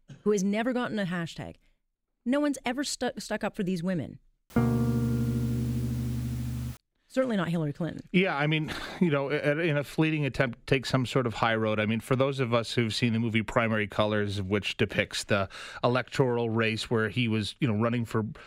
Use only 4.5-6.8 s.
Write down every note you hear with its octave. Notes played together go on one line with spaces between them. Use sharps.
D2 B2 A#3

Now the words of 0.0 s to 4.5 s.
who has never gotten a hashtag. No one's ever stuck stuck up for these women.